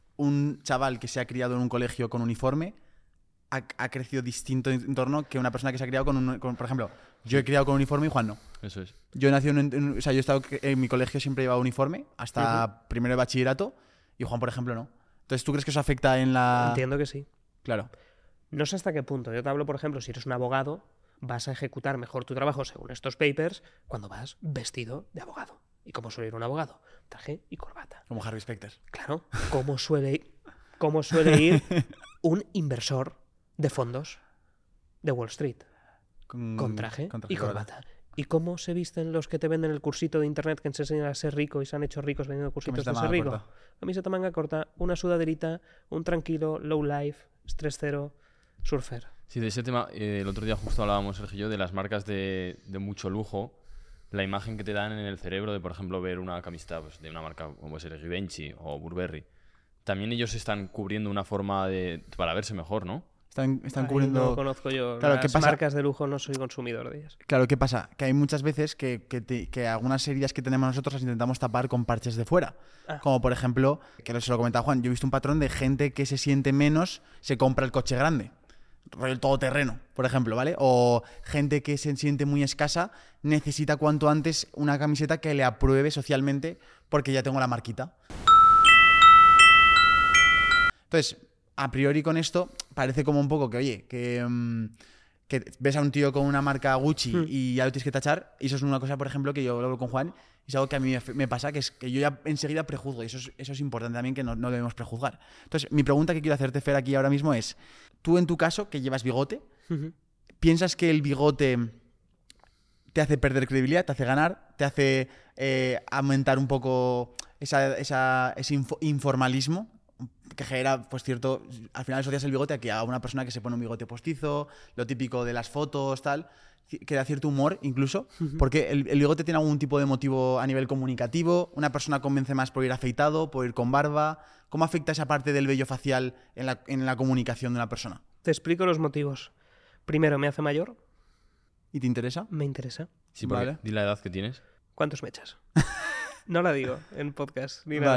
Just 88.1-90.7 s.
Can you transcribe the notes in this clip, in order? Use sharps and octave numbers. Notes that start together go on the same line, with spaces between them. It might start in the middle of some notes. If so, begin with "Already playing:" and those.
E6
B6 E7 G7
E6
B6 E7 G7
F6
B6 D7 G7
F6